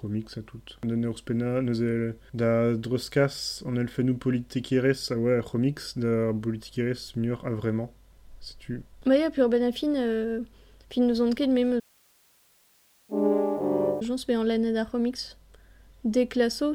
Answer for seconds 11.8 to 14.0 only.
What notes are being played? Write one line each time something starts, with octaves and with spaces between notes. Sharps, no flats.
G#3 D4 G4
D2 G#2 G3 F#4 C5 D5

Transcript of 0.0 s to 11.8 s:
comics a tout. Da ne ouspena neuze da droskas an el fenou politikerez a oa ar da politikerez mur a vraiment. Setu. Ba ya, pur ben a fin, euh, fin nous on ket mem